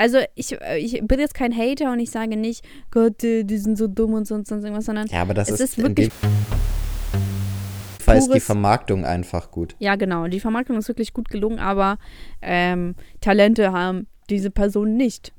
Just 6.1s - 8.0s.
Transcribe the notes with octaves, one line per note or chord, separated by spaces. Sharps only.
G#2
D1
G2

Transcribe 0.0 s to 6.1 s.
Also ich, ich bin jetzt kein Hater und ich sage nicht, Gott, äh, die sind so dumm und sonst sonst irgendwas, sondern Ja, aber das Es ist, ist in dem